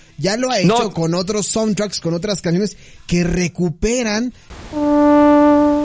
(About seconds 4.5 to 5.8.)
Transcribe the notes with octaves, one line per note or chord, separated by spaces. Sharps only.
D4